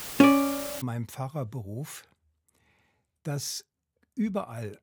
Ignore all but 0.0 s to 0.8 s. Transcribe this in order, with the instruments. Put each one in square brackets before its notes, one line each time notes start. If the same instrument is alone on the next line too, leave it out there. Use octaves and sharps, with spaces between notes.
[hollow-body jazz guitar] C#4 D5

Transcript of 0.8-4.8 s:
meinem Pfarrerberuf, dass überall